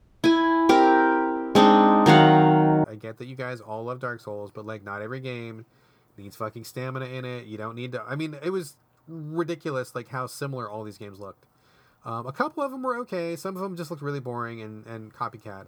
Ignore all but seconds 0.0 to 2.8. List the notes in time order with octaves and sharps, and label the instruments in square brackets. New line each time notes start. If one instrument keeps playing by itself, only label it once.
[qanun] E4 G#5
C4 G4 A#4
G#3 C4 D4 D#4
D#3 F#3 F5 F#5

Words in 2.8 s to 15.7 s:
I get that you guys all love Dark Souls, but like, not every game needs fucking stamina in it. You don't need to. I mean, it was ridiculous, like how similar all these games looked. Um, a couple of them were okay. Some of them just looked really boring and, and copycat.